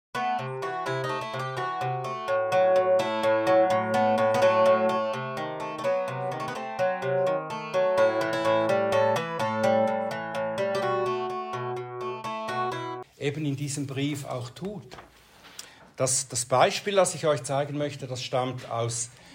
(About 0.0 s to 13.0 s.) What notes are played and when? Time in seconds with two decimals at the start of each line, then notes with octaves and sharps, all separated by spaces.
0.15 A3 B3
0.39 C3
0.62 E3 F#4
0.86 C3 E4
1.04 D#4
1.09 A3
1.21 E4
1.33 C3
1.39 G4
1.57 E3 F#4
1.81 C3
2.04 A3
2.28 A2
2.52 F#3
2.76 A2
2.99 A3 E4
3.23 A2
3.47 F#3
3.70 A2
3.94 A3 B3
4.18 A2 B3
4.34 B3
4.42 F#3 A3
4.66 A2
4.89 A3
5.13 C3
5.37 D#3
5.60 A3
5.79 A3
5.84 F#3 B3
6.08 C3
6.32 D#3
6.40 A3
6.48 B3
6.55 A3 C4
6.79 F#3
7.02 C3
7.27 D#3
7.50 A3
7.74 F#3
7.98 A2 E4
8.21 E3
8.33 E4
8.45 A2
8.69 G3
8.92 A2 A4
9.16 E3 B4
9.39 A2 A4
9.64 G3
9.87 A2
10.11 E3
10.35 A2
10.58 G3
10.75 G4
10.82 B2 F#4
11.06 A3
11.30 A3
11.53 B2
11.77 B2
12.01 A3
12.24 A3 E4
12.48 B2 F#4
12.72 B2 E4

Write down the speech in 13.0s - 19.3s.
eben in diesem Brief auch tut. Das, das Beispiel, das ich euch zeigen möchte, das stammt aus